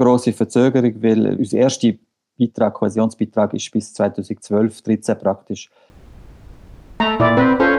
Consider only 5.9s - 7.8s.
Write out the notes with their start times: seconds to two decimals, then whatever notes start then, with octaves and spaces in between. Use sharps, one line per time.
7.00 A3 A#5
7.20 A#2 E4 D5
7.37 C4 B4
7.60 C#4 F4 A4 C5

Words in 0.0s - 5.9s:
große Verzögerung, weil unser erster Beitrag, Kohäsionsbeitrag, ist bis 2012, 2013 praktisch